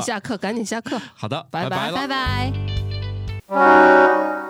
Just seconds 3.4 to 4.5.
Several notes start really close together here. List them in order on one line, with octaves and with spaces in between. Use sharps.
G3 C#4 F#4 D#4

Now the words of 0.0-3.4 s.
紧下课，赶紧下课。好的，拜拜拜拜。